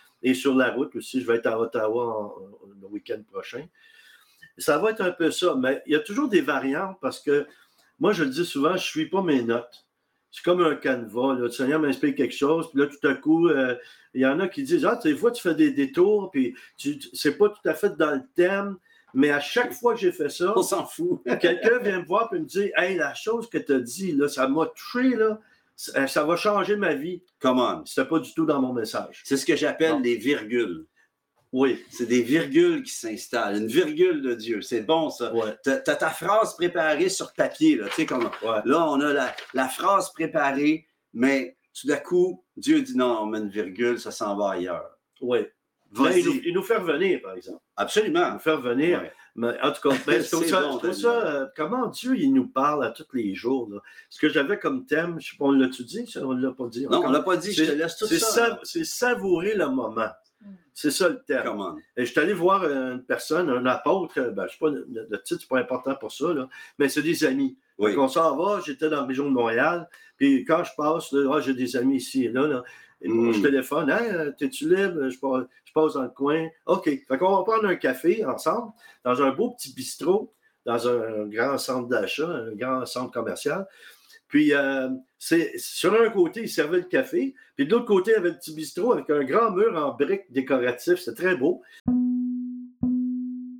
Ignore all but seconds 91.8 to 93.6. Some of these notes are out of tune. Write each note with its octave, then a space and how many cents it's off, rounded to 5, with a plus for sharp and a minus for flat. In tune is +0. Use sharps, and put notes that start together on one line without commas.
B3 +10
B3 +20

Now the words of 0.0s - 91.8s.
Et sur la route aussi, je vais être à Ottawa le week-end prochain. Ça va être un peu ça, mais il y a toujours des variantes parce que moi, je le dis souvent, je ne suis pas mes notes. C'est comme un canevas. Là. Le Seigneur m'inspire quelque chose, puis là, tout à coup, euh, il y en a qui disent Ah, des fois, tu fais des détours, puis tu, tu- c'est pas tout à fait dans le thème, mais à chaque fois que j'ai fait ça, On s'en fout. quelqu'un vient me voir et me dit Hey, la chose que tu as dit, là, ça m'a touché, là, ça, ça va changer ma vie. Come on. C'était pas du tout dans mon message. C'est ce que j'appelle Non. les virgules. Oui, C'est des virgules qui s'installent. Une virgule de Dieu. C'est bon, ça. ouais, T'as t'as ta phrase préparée sur papier. Là, Tu sais, comme, ouais. là on a la, la phrase préparée, mais tout d'un coup, Dieu dit non, on met une virgule, ça s'en va ailleurs. ouais. Là, il, nous, il nous fait revenir, par exemple. Il Absolument. nous fait revenir. Ouais. Mais en tout cas, ben, ça, bon, ça, euh, comment Dieu il nous parle à tous les jours. Là? Ce que j'avais comme thème, je sais pas, on l'a-tu dit? ça? On ne l'a pas dit. Non, on l'a pas dit, je te laisse tout ça. c'est savourer le moment. C'est ça le on. Et je suis allé voir une personne, un apôtre, ben, je sais pas, le, titre, c'est pas important pour ça, là, mais c'est des amis. Oui. On s'en va, j'étais dans la région de Montréal, puis quand je passe, là, ah, j'ai des amis ici et là, là et Mm. je téléphone, hey, euh, t'es-tu libre? Je passe, je passe dans le coin. OK. Fait qu'on va prendre un café ensemble, dans un beau petit bistrot, dans un grand centre d'achat, un grand centre commercial. Puis, euh, c'est, sur un côté, il servait le café, puis de l'autre côté, il y avait le petit bistrot avec un grand mur en briques décoratif. C'était très beau.